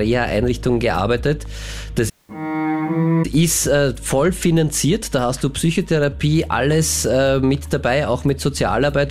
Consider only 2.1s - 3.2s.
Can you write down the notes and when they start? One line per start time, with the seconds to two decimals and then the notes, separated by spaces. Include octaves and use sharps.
2.33 D#3
2.91 E3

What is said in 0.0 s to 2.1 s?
Reha-Einrichtung gearbeitet. Das